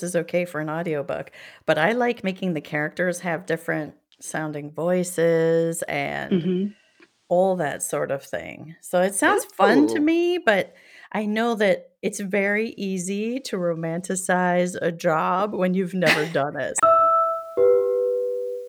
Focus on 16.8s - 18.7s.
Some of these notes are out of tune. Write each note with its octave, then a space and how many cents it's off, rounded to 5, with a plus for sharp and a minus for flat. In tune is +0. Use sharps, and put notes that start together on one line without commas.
E5 +0 E6 +0
G4 +0 B4 +0